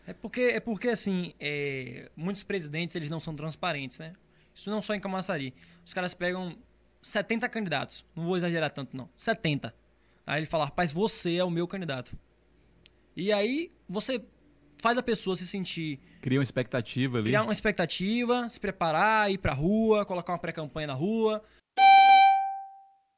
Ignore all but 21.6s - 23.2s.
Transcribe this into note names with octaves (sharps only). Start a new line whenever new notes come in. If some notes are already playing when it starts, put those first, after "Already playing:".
G5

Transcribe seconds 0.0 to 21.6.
É porque, é porque assim, é, muitos presidentes eles não são transparentes, né? Isso não só em Camaçari. Os caras pegam 70 candidatos. Não vou exagerar tanto, não. 70. Aí ele fala, rapaz, você é o meu candidato. E aí você faz a pessoa se sentir. Cria uma expectativa ali. Criar uma expectativa, se preparar, ir pra rua, colocar uma pré-campanha na rua.